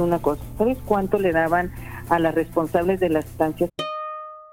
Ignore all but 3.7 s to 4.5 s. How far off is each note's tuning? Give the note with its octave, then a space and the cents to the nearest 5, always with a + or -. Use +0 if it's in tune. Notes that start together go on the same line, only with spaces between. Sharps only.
D#5 -15